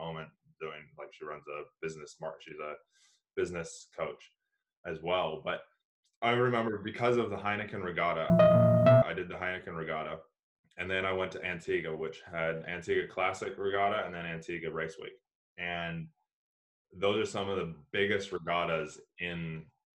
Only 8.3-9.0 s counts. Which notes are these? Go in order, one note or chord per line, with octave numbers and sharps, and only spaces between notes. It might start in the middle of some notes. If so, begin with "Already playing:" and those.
Already playing: A#2 E3 F3 E5
D#5
A#2
B2 E5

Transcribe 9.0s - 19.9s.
I did the Heineken Regatta, and then I went to Antigua, which had Antigua Classic Regatta and then Antigua Race Week, and those are some of the biggest regattas in